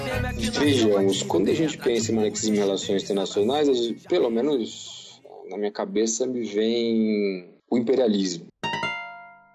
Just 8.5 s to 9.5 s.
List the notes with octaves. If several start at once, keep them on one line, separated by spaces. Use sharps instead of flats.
A#5
B5
F5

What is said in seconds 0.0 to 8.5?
Vejamos, quando a gente pensa em em relações internacionais, pelo menos na minha cabeça me vem o imperialismo.